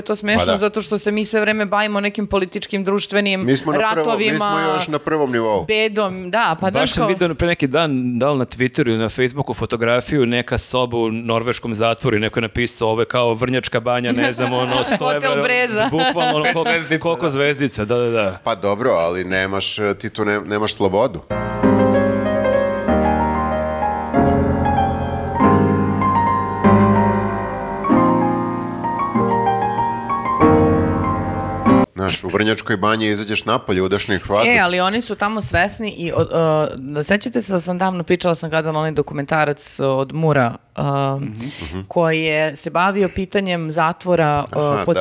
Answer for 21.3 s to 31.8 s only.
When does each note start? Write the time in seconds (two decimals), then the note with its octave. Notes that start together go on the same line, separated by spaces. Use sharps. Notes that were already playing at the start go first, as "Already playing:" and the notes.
Already playing: A#1 G#2 C5 D#5
21.63 G#2 G3 C4
21.79 C5
21.94 C#5
22.25 D#5
22.35 C#5
22.44 C5
22.53 C#5
22.88 D#2 D#3 G3 D#5
23.05 G#5
23.19 A#5
23.35 C6
23.51 D#5
23.82 G#5
24.14 F1 D#2 C#3 G#3 C#4 F5
24.65 G#5
24.77 G5
25.35 A#5
25.40 G2 D#3 G#3 C4 C6
26.01 C6
26.15 A#5
26.27 C6
26.64 G#1 G#2 G3 C6
26.80 C6
26.96 A#5
27.84 C#6
27.89 A#2 F3 C4 D#4
27.97 C6
28.08 A#5
28.21 G#5
28.84 A#5
28.99 C#6
29.15 A#2 G3 A#3 C6
29.31 A#5
29.46 G5
29.62 G#5
29.78 A#5
30.10 C#6
30.25 C6
30.40 G1 F2 D#3 A#3 D#4 C#6
31.04 C6
31.66 A#2 G3 C4 C#6